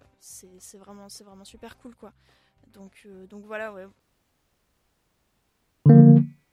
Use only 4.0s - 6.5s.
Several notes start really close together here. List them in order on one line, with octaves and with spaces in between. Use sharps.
D3 A#3 F3